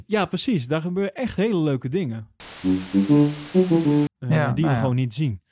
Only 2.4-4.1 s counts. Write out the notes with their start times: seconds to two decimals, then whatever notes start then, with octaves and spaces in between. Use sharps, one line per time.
2.64 F#2
2.94 G2
3.09 D3
3.55 F#3
3.71 E3
3.85 D3